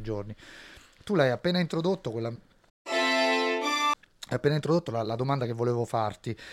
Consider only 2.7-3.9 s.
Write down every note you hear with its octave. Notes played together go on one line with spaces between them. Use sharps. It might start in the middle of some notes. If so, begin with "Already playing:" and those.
C4 F4 A4 E5
D4 D6